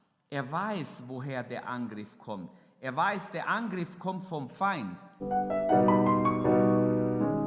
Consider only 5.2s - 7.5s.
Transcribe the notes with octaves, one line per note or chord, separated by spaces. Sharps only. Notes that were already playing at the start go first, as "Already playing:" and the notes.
Already playing: D3 G3 B3
F#5
E5
B2 G3 B3 D#4 F#5
B5
C6
C#6
B2 G3 B3 D#4
D#3 G#3 C#4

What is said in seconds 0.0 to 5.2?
Er weiß, woher der Angriff kommt. Er weiß, der Angriff kommt vom Feind.